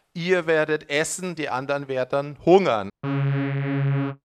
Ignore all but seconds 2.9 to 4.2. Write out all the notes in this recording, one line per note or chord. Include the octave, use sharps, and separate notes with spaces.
C#3